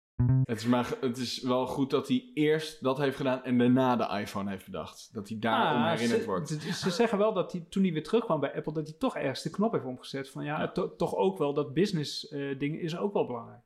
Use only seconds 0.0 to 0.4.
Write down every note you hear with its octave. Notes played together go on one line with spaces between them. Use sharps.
B2
C3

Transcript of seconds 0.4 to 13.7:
Het is, maar, het is wel goed dat hij eerst dat heeft gedaan en daarna de iPhone heeft bedacht. Dat hij daarom Ah, herinnerd ze, wordt. Ze, ze zeggen wel dat hij, toen hij weer terugkwam bij Apple, dat hij toch ergens de knop heeft omgezet. Van ja, Ja. to- toch ook wel dat business eh ding is ook wel belangrijk.